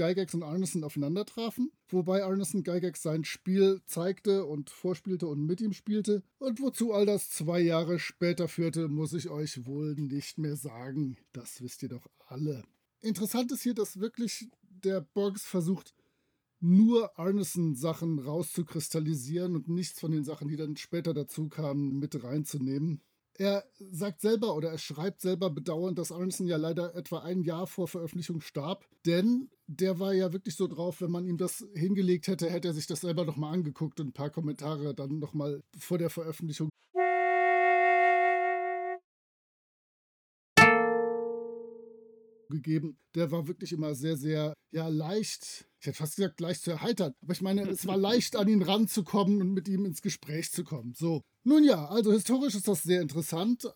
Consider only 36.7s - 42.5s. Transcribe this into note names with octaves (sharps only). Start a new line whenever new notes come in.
F#4 F5
A#3 A4